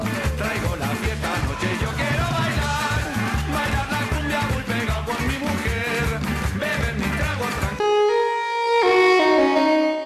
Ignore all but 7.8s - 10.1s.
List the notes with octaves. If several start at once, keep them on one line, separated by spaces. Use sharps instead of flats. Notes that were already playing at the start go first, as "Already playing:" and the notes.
Already playing: G#4
A#4
F#4
D#4
C#4
D#4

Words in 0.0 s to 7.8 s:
Traigo la fiesta anoche, yo quiero